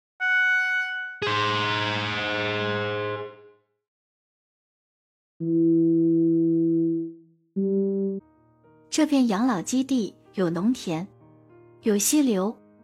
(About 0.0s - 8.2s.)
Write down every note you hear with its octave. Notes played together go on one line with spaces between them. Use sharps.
F#5
G#4 C5
E3
G3